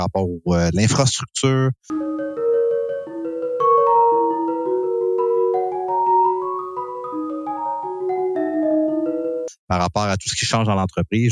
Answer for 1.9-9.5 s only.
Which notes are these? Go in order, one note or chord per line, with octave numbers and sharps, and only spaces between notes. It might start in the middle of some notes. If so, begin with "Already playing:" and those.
Already playing: D#4 D#6
C#5
C#5
A#4
C#5
C#5
C#5
E4
B4
B4
A#4 C#6
C#5
A#5
A#4
E4
E4
B4
F#4
A#4
F#4
A#4 B5
F#4
C#5 F#5
F#4 G#5
C#5 A#5
F#4 A#5
F#4 B5
C#5 C#6
F#4 D#6
B4 B5
B4
D#6
D#4
C#5 D#6
C#5 G#5
A#5
C#5
F#4 G#5
F#4
F#5
F#4
D#4 E5
D#4
D#5
D#4
E4
B4
B4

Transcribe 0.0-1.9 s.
rapport à euh, l'infrastructure,